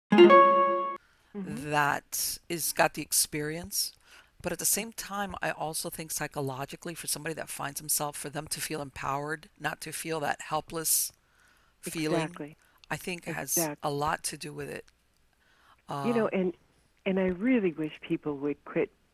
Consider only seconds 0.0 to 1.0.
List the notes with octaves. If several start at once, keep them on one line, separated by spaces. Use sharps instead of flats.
G#3
F4
G#3
C#5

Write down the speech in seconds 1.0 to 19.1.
that is got the experience, but at the same time, I also think psychologically for somebody that finds himself, for them to feel empowered, not to feel that helpless feeling, exactly. I think has a lot to do with it. Uh, you know and and i really wish people would quit